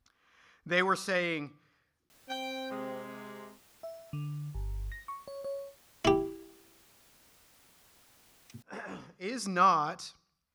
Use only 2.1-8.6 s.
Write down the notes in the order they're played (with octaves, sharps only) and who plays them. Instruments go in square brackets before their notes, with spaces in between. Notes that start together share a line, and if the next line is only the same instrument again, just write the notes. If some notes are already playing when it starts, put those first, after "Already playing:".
[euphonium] C4 [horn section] G5
[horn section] C3 G#3
[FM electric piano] E5
D3
G1
A#6
C#6
C#5
C#5
[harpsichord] E4 G4